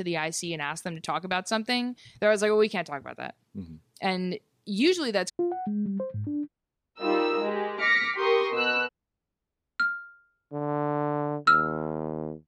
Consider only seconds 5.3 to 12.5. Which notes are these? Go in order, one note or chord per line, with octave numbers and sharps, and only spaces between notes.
F4
F#5
G#3
G3
C5
G#2
D4
G3 D#4 F4 A#4 E6
G#3 G4
D6 F6 A#6 B6 C#7
G4 A#4 C6 C#6 D#6
B2 E6 F#6
F6
D3
D#2 E6 F6